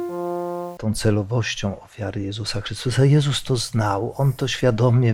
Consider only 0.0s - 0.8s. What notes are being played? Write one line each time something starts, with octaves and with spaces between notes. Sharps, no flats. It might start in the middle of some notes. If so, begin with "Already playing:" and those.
Already playing: F4
F3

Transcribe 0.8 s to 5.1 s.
tą celowością ofiary Jezusa Chrystusa. Jezus to znał, on to świadomie